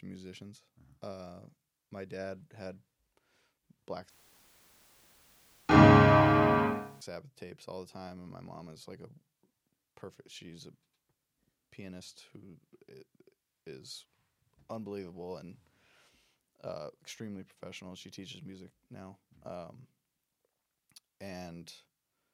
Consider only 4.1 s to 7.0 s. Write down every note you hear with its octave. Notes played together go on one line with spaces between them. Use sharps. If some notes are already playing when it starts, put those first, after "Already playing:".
D#2 G#2 C#3